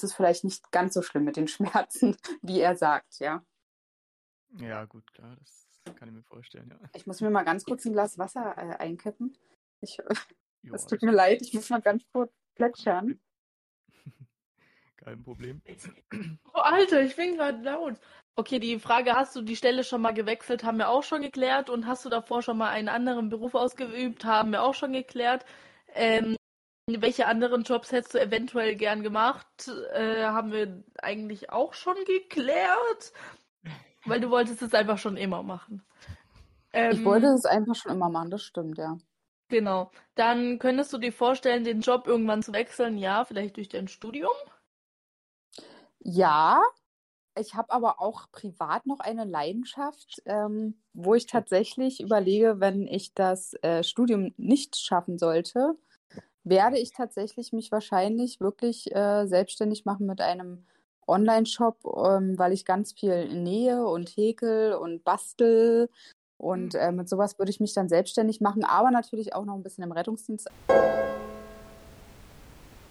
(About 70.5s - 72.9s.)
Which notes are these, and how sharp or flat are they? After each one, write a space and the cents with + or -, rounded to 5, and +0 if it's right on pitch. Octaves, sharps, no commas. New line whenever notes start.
G#3 +45 C#5 -45 E5 +0